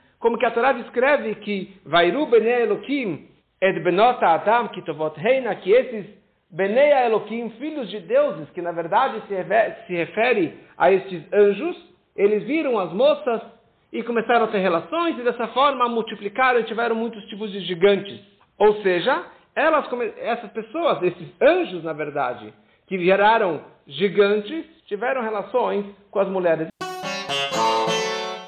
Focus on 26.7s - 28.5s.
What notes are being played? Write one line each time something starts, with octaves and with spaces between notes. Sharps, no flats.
F#4
G3 C#4
C#3
A2 C3 C4
F#3 A3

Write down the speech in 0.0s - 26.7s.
como que a Torá descreve que Vairu Bnei Elohim et Benota Adam Kitovot Reina, que esses Bnei Elohim, filhos de deuses, que na verdade se refere a estes anjos, eles viram as moças e começaram a ter relações e dessa forma multiplicaram e tiveram muitos tipos de gigantes. Ou seja, elas, essas pessoas, esses anjos, na verdade, que viraram gigantes, tiveram relações com as mulheres.